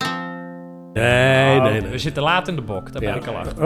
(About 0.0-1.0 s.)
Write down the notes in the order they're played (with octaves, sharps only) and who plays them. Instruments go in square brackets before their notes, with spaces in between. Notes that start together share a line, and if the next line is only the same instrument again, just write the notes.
[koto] F3 C4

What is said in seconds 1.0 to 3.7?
Nee, Nou, nee, nee. We zitten laat in de bok, daar ben ik al achter.